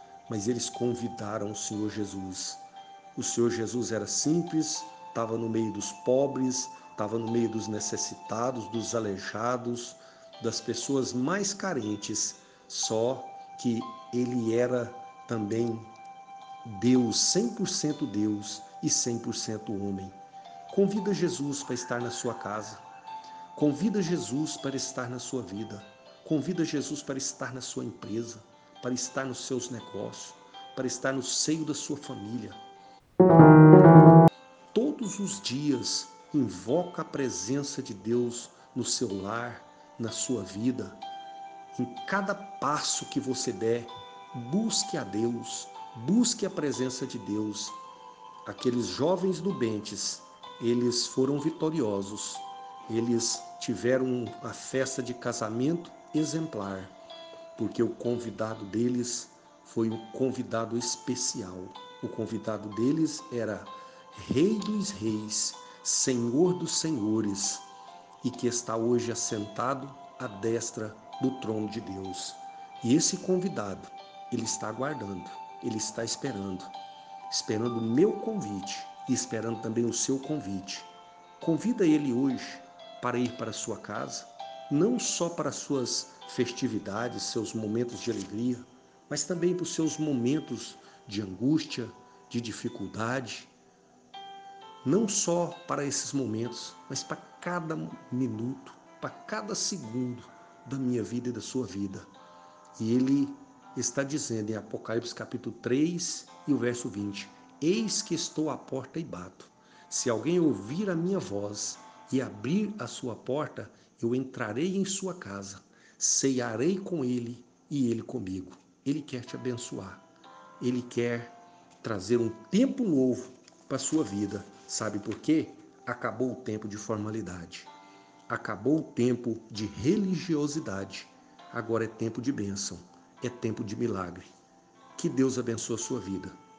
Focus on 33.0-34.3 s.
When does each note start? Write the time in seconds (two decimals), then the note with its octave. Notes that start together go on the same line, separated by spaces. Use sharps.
33.20 F#3
33.29 E3
33.39 D#3
33.73 F#3
33.84 E3
33.95 D#3
34.06 E3